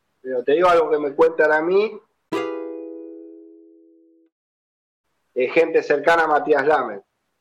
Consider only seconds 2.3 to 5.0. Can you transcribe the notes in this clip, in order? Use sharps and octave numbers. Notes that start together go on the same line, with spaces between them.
E4 G4 G#4 B4 F5